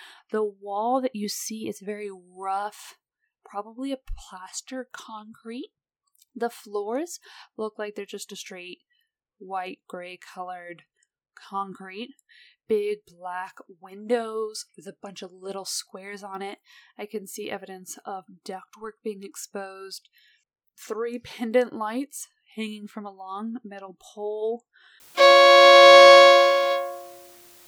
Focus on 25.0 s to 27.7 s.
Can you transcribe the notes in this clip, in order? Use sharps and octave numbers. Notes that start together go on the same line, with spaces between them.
F4 C#5